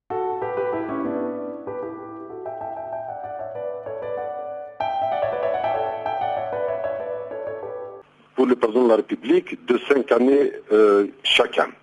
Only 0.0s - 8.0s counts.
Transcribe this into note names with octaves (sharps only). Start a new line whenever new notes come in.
F#4 A4
G4 B4
G4 B4
E4 G4
C#4 E4
B3 D4
G4 B4
E4 G4
F#4 A4
E5 G5
E5 G5
E5 G5
E5 G5
D5 F#5
D5 F#5
C#5 E5
B4 D5
A4 C#5
B4 D5
D5 F#5
E5 G5
E5
D5 F#5
C#5 E5
B4 D5
C#5 E5
D5 F#5
E5 G5
A4 C#5
E5 G5
D5 F#5
C#5 E5
B4 D5
C#5 E5
C#5 E5
B4 D5
A4 C#5
A4 C#5
G4 B4